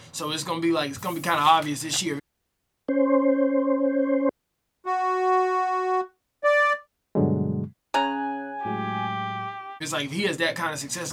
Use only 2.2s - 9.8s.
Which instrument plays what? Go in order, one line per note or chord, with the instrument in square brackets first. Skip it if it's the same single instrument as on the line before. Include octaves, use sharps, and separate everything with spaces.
[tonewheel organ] C#4 C5
[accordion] F#4
D5
[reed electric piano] G2 B2 D3 F#3 G#3
[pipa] C#3 A#5 [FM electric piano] C#4 F#6 [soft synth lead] G#5
[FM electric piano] A2 F#3 G#3 [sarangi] G4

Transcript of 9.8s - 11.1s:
It's like if he has that kind of success.